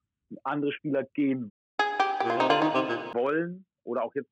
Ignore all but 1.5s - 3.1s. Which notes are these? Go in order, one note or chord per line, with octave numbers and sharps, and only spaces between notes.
G#4
G4
G4
A#2
F4
C3 D#4
D3 F4
D#3 D#4
C3
A#2